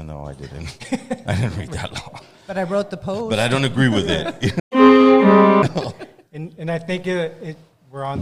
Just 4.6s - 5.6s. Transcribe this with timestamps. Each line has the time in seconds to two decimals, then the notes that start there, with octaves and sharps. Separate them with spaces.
4.74 C4 G#4
5.20 G3 G#3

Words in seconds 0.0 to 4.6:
no, I didn't. I didn't read that law. But I wrote the post. But I don't agree with it. You